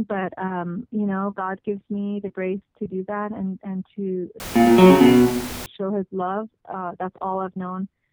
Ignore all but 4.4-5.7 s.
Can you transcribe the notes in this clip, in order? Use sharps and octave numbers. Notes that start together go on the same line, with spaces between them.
A#2
A#2
F#3
C#3
B2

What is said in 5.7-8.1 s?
show His love. Uh, that's all I've known